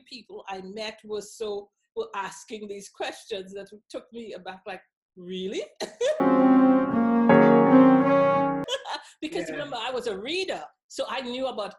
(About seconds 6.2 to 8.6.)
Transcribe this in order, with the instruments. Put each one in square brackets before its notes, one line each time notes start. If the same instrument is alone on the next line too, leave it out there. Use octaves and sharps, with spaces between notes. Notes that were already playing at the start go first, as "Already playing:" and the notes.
Already playing: [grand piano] F3 G#3 C#4 F#4 [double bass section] C4
[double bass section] A#3
[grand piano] D#3 F#3 C#4 G#4 C#5
[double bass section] C4
C#4